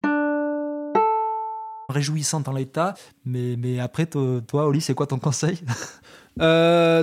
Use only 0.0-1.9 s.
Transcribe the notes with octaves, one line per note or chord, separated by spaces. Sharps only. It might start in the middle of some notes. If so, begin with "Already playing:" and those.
D4
A4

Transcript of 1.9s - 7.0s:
réjouissante en l'état. Mais, mais après, toi Oli, c'est quoi ton conseil? Euh,